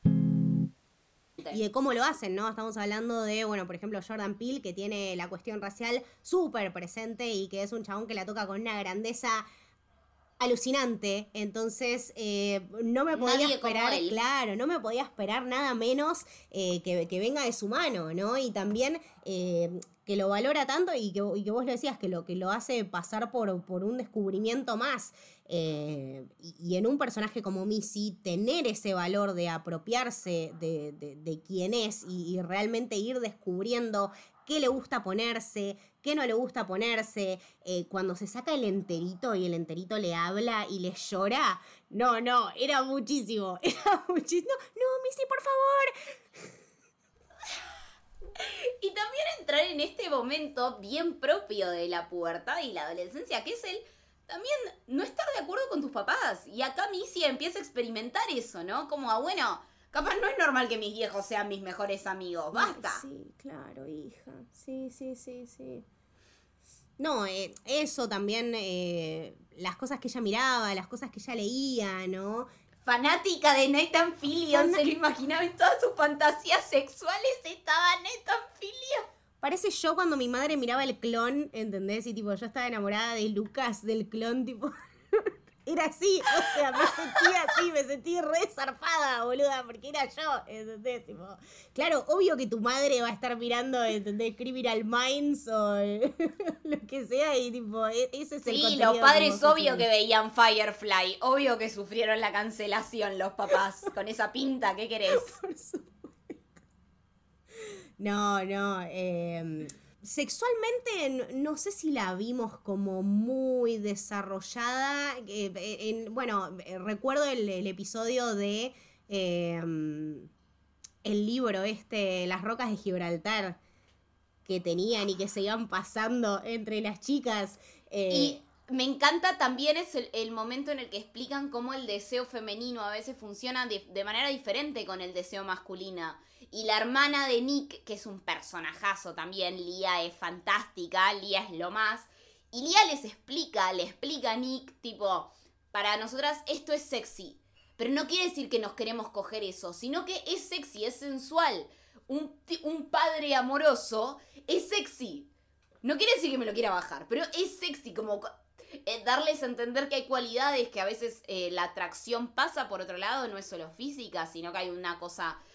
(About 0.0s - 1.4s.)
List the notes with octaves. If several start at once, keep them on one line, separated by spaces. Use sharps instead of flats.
C3 E3 G#3 C4